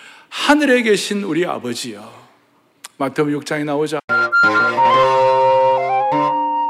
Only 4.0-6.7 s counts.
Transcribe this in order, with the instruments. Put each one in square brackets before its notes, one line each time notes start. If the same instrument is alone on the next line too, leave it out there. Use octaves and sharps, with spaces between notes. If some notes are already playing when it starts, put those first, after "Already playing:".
[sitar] A#2 [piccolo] F6
[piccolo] F6
[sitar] G#2
[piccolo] F6
[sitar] A#2
[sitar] C3 [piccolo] A#5
[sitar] A#2
[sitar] C3 [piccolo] C6
[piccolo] A#5
F5
G5
G#5
[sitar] D3 [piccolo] A#5